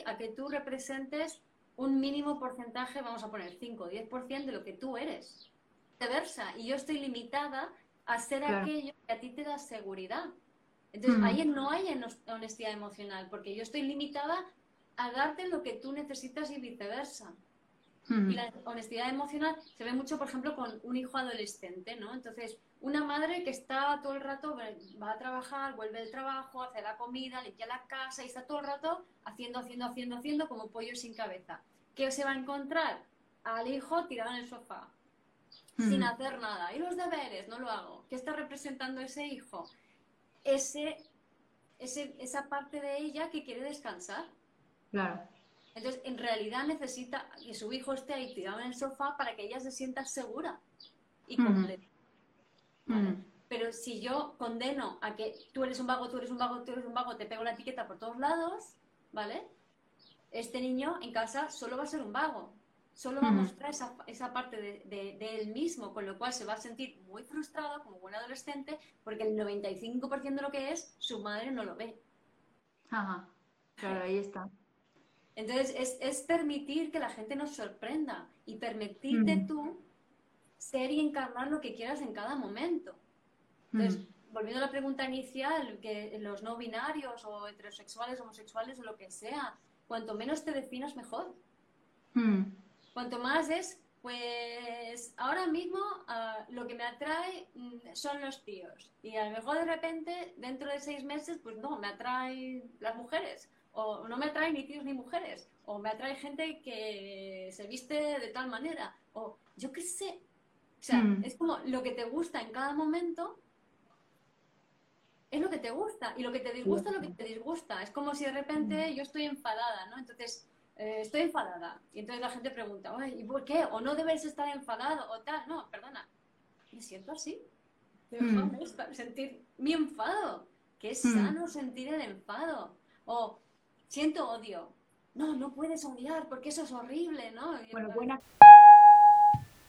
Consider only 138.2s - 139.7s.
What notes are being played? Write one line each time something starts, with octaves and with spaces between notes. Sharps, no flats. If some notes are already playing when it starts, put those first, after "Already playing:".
G#5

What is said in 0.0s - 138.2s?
a que tú representes un mínimo porcentaje, vamos a poner 5 o 10% de lo que tú eres. Viceversa. Y yo estoy limitada a ser aquello que a ti te da seguridad. Entonces, ahí no hay honestidad emocional, porque yo estoy limitada a darte lo que tú necesitas y viceversa. Y la honestidad emocional se ve mucho, por ejemplo, con un hijo adolescente, ¿no? Entonces, una madre que está todo el rato, va a trabajar, vuelve del trabajo, hace la comida, limpia la casa y está todo el rato haciendo, haciendo, haciendo, haciendo como pollo sin cabeza. ¿Qué se va a encontrar? Al hijo tirado en el sofá, sin hacer nada. ¿Y los deberes? No lo hago. ¿Qué está representando ese hijo? Ese, ese, esa parte de ella que quiere descansar. Claro. Entonces, en realidad necesita que su hijo esté ahí tirado en el sofá para que ella se sienta segura y completa. Pero si yo condeno a que tú eres un vago, tú eres un vago, tú eres un vago, te pego la etiqueta por todos lados, ¿vale? Este niño en casa solo va a ser un vago, solo va a mostrar esa, esa parte de, de, él mismo, con lo cual se va a sentir muy frustrado como buen adolescente, porque el 95% de lo que es, su madre no lo ve. Ajá, claro, ahí está. Entonces, es, es, permitir que la gente nos sorprenda y permitirte tú ser y encarnar lo que quieras en cada momento. Entonces, volviendo a la pregunta inicial, que los no binarios o heterosexuales, homosexuales o lo que sea, cuanto menos te definas, mejor. Cuanto más es, pues ahora mismo ah, lo que me atrae mm, son los tíos. Y a lo mejor de repente, dentro de seis meses, pues no, me atraen las mujeres. O no me atraen ni tíos ni mujeres. O me atrae gente que se viste de tal manera. O yo qué sé. O sea, mm. es como lo que te gusta en cada momento es lo que te gusta. Y lo que te disgusta es lo que te disgusta. Es como si de repente mm. yo estoy enfadada, ¿no? Entonces eh, estoy enfadada. Y entonces la gente pregunta, ¿y por qué? ¿O no debes estar enfadado? O tal. No, perdona. Me siento así. Mm. sentir mi enfado. Que es mm. sano sentir el enfado. O siento odio. No, no puedes odiar porque eso es horrible, ¿no? bueno, buena